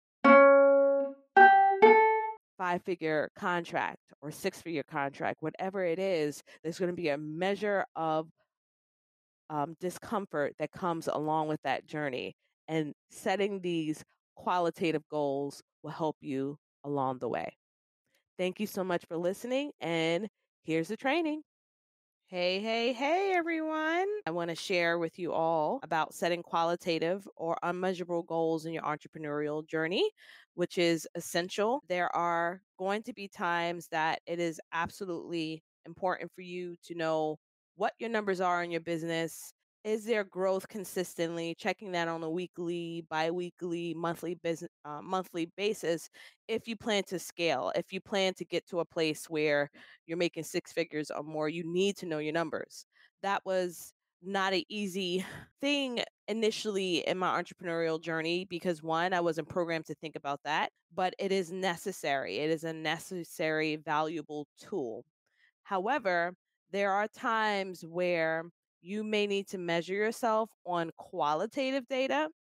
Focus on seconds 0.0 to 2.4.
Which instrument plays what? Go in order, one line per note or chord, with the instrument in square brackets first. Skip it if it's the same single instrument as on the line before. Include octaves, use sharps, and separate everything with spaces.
[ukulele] C#4
G4
A4